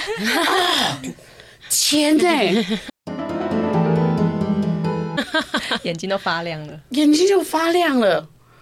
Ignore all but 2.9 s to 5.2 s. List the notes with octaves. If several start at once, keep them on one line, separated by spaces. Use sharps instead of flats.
G#3 C4 D4
D4 E4
C4 D#4 F4
E4 F#4
A3 D4 E4
D4 E4
G#4
E3 G4 A4
G#4 A#4
B3 A4 B4
G#3
G3
E3
G#4 A4 B4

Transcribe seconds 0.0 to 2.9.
啊，钱呢？